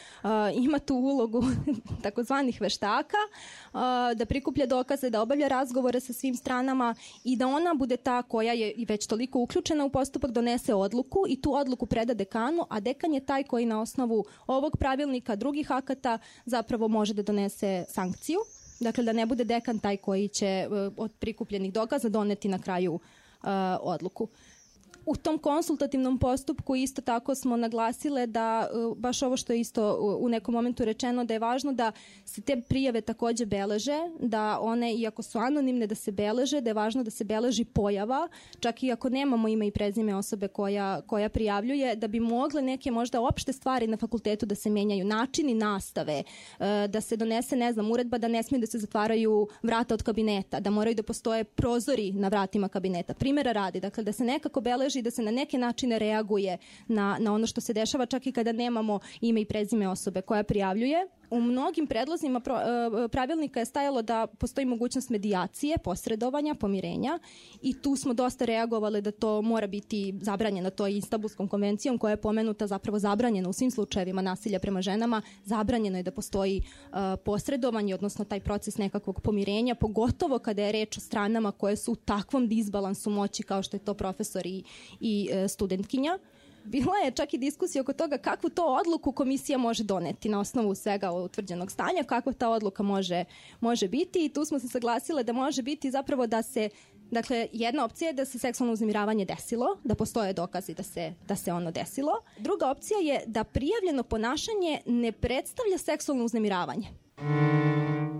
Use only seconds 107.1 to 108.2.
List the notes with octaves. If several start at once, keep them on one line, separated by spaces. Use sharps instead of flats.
D3 D#3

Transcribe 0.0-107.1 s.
uh, ima tu ulogu takozvanih veštaka, uh, da prikuplja dokaze, da obavlja razgovore sa svim stranama i da ona bude ta koja je i već toliko uključena u postupak, donese odluku i tu odluku preda dekanu, a dekan je taj koji na osnovu ovog pravilnika, drugih akata zapravo može da donese sankciju. Dakle, da ne bude dekan taj koji će uh, od prikupljenih dokaza doneti na kraju odluku. U tom konsultativnom postupku isto tako smo naglasile da baš ovo što je isto u nekom momentu rečeno da je važno da se te prijave takođe beleže, da one, iako su anonimne, da se beleže, da je važno da se beleži pojava, čak i ako nemamo ime i prezime osobe koja, koja prijavljuje, da bi mogle neke možda opšte stvari na fakultetu da se menjaju, načini nastave, e, da se donese, ne znam, uredba da ne smije da se zatvaraju vrata od kabineta, da moraju da postoje prozori na vratima kabineta. Primera radi, dakle, da se nekako beleži, da se na neke načine reaguje na, na ono što se dešava, čak i kada nemamo ime i prezime osobe koja prijavljuje u mnogim predlozima e, pravilnika je stajalo da postoji mogućnost medijacije, posredovanja, pomirenja i tu smo dosta reagovali da to mora biti zabranjeno to Istanbulskom konvencijom koja je pomenuta zapravo zabranjena u svim slučajevima nasilja prema ženama, zabranjeno je da postoji uh, posredovanje, odnosno taj proces nekakvog pomirenja, pogotovo kada je reč o stranama koje su u takvom disbalansu moći kao što je to profesor i, i uh, studentkinja. Uh, Bila je čak i diskusija oko toga kakvu to odluku komisija može doneti na osnovu svega utvrđenog stanja, kakva ta odluka može, može biti i tu smo se saglasile da može biti zapravo da se Dakle, jedna opcija je da se seksualno uznemiravanje desilo, da postoje dokazi da se, da se ono desilo. Druga opcija je da prijavljeno ponašanje ne predstavlja seksualno uznemiravanje.